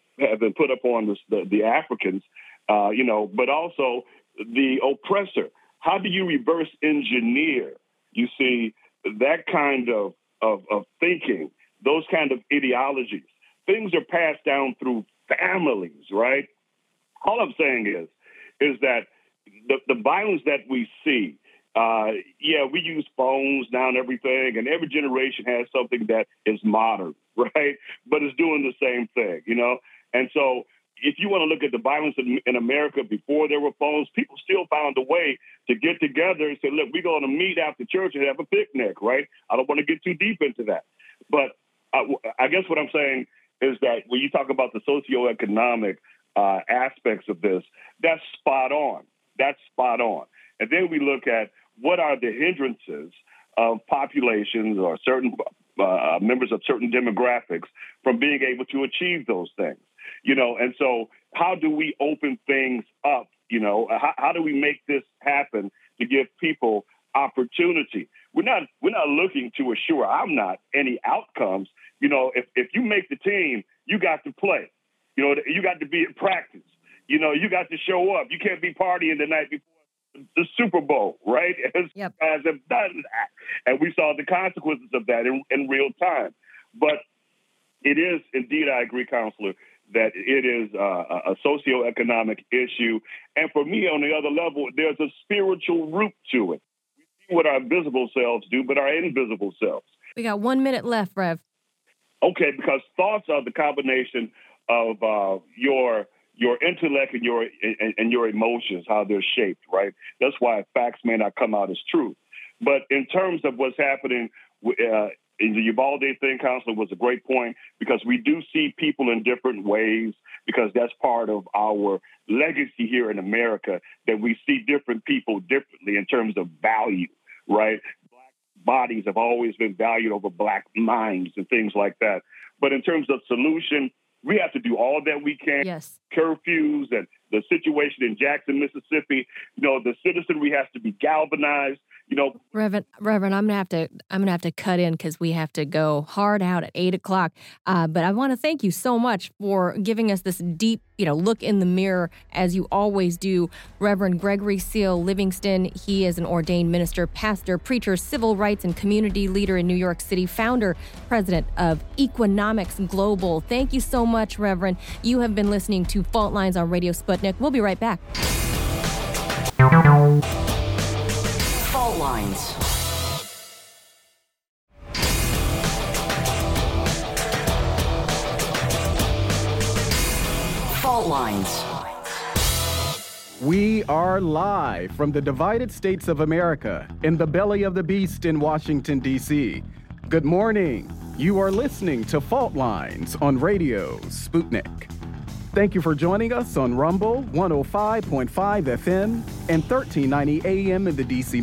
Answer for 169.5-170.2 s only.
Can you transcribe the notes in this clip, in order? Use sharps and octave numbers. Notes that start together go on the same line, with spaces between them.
C3
E3
D3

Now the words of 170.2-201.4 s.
Fault lines. Fault lines. We are live from the divided states of America in the belly of the beast in Washington, D.C. Good morning. You are listening to Fault Lines on Radio Sputnik. Thank you for joining us on Rumble 105.5 FM and 1390 AM in the DC